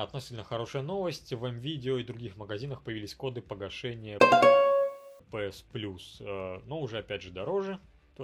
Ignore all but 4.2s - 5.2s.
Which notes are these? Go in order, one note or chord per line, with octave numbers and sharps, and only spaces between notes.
C5
F5
C#5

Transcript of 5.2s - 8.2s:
PS Plus. Э, но уже, опять же, дороже, то,